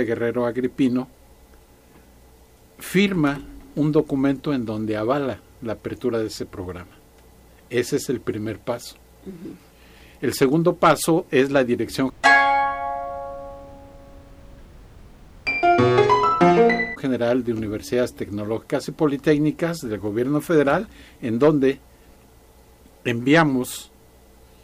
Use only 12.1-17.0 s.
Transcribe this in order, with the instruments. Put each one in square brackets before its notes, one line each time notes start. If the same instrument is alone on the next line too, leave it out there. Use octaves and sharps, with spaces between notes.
[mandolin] C#4 F5 G#5 C#6
[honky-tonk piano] D7
F4
B2
G#4
B5
E6
F3
A#3
B6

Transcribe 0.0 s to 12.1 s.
Guerrero Agripino, firma un documento en donde avala la apertura de ese programa. Ese es el primer paso. El segundo paso es la Dirección